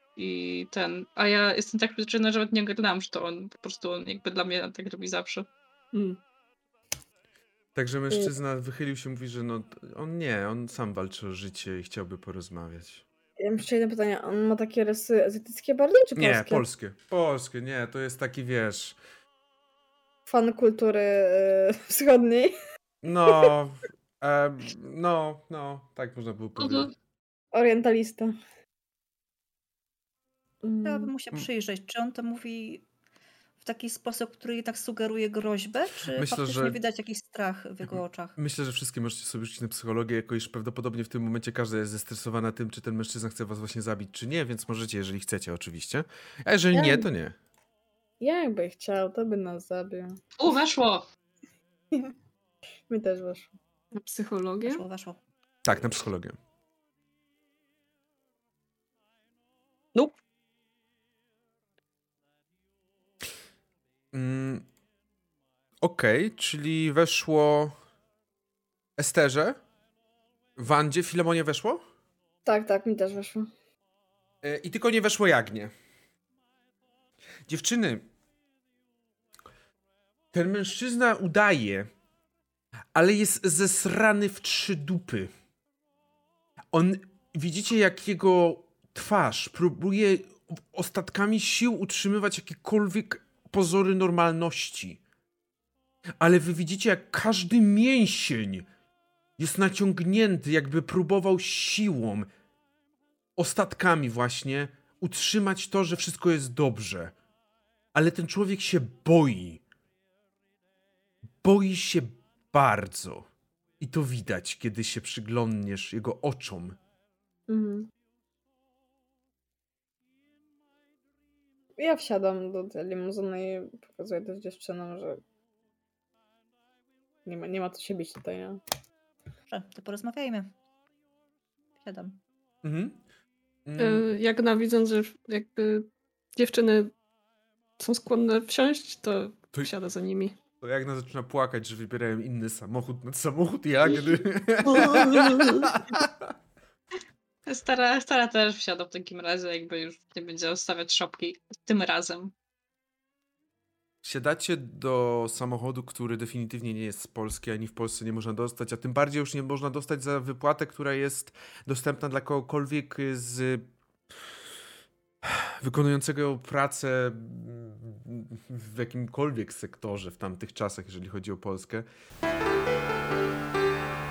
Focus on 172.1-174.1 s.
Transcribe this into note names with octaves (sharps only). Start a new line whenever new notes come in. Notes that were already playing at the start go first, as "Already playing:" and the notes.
D2 E4
A4
G4
D2 B4
A4
D3 G4
D2 G4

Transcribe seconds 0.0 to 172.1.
I ten. A ja jestem tak przyzwyczajona, że nawet nie oglądam, że to on po prostu on jakby dla mnie tak robi zawsze. Mm. Także mężczyzna wychylił się, mówi, że no on nie, on sam walczy o życie i chciałby porozmawiać. Ja mam jeszcze jedno pytanie. On ma takie rysy azjatyckie bardziej, czy polskie? Nie, polskie. Polskie, nie. To jest taki, wiesz fan kultury yy, wschodniej. No, e, no, no, tak można było mhm. powiedzieć. Orientalista. Chciałabym mu się mm. przyjrzeć. Czy on to mówi w taki sposób, który jednak sugeruje groźbę, czy Myślę, faktycznie że... widać jakiś strach w jego oczach? Myślę, że wszystkie możecie sobie rzucić na psychologię, jako iż prawdopodobnie w tym momencie każda jest zestresowana tym, czy ten mężczyzna chce was właśnie zabić, czy nie, więc możecie, jeżeli chcecie oczywiście. A jeżeli ja... nie, to nie. Jakby chciał, to by nas zabił. U, weszło! Mi też weszło. Na psychologię? Weszło, weszło. Tak, na psychologię. Nope. Mm, Okej, okay, czyli weszło Esterze, Wandzie, Filemonie weszło? Tak, tak, mi też weszło. E, I tylko nie weszło Jagnie. Dziewczyny, ten mężczyzna udaje, ale jest zesrany w trzy dupy. On, widzicie jak jego twarz próbuje ostatkami sił utrzymywać jakiekolwiek pozory normalności. Ale wy widzicie, jak każdy mięsień jest naciągnięty, jakby próbował siłą, ostatkami właśnie, utrzymać to, że wszystko jest dobrze. Ale ten człowiek się boi. Boi się bardzo. I to widać, kiedy się przyglądniesz jego oczom. Mhm. Ja wsiadam do tej limuzyny i pokazuję też dziewczynom, że nie ma, nie ma co się bić tutaj, nie? Dobrze, to porozmawiajmy. Wsiadam. Mhm. Mm. Jagna widząc, że jakby dziewczyny są skłonne wsiąść, to, to wsiada za nimi. To Jagna zaczyna płakać, że wybierają inny samochód nad samochód Jagny. Stara, stara też wsiada w takim razie, jakby już nie będzie ustawiać szopki tym razem. Siadacie do samochodu, który definitywnie nie jest z Polski, ani w Polsce nie można dostać, a tym bardziej już nie można dostać za wypłatę, która jest dostępna dla kogokolwiek z wykonującego pracę w jakimkolwiek sektorze w tamtych czasach, jeżeli chodzi o Polskę.